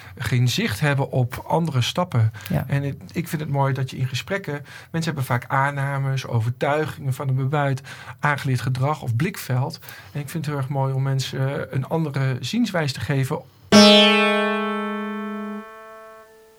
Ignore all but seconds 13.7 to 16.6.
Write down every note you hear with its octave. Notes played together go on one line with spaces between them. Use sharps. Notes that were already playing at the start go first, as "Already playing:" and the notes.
G#3 A3 D#5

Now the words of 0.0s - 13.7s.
geen zicht hebben op andere stappen. Ja. En ik vind het mooi dat je in gesprekken... Mensen hebben vaak aannames, overtuigingen van een bebuid... aangeleerd gedrag of blikveld. En ik vind het heel erg mooi om mensen een andere zienswijze te geven